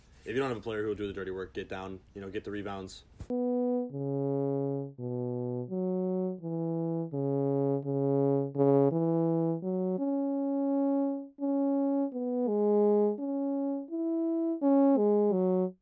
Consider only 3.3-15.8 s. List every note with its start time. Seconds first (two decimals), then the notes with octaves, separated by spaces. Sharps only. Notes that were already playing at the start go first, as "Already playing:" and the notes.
Already playing: B3
3.92 C#3
4.99 B2
5.70 F#3
6.41 E3
7.13 C#3
7.84 C#3
8.55 C#3
8.92 E3
9.63 F#3
9.99 C#4
11.41 C#4
12.12 B3
12.48 G#3
13.20 C#4
13.91 E4
14.62 C#4
14.97 G#3
15.33 F#3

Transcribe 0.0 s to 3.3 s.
if you don't have a player who will do the dirty work, get down, you know, get the rebounds,